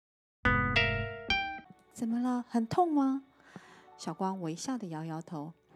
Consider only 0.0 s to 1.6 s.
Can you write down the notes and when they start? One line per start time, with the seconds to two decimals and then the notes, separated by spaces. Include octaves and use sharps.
0.45 F1 G#2 B3
0.76 A#4 E5 F5
1.30 D#4 G5